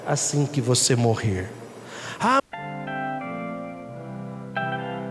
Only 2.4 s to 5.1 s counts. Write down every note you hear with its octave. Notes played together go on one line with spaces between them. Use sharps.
D3 G3 C4 F5 A5
E5 G5
A#2 F3 A3 C4 D5 F5
C3 E3 G3
C3 E3 G3 E5 G5
G5
F5 A5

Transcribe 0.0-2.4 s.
assim que você morrer? Ah,